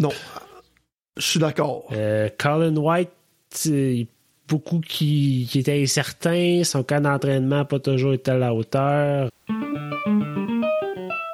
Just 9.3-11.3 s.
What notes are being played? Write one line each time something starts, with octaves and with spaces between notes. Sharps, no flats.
A3
D4
D3
D5
G#3
D3
G3
A#3
D#5
G4
F#3
E5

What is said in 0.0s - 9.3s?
Non. Je suis d'accord. Euh, Colin White, beaucoup qui, qui étaient incertains, son cas d'entraînement n'a pas toujours été à la hauteur.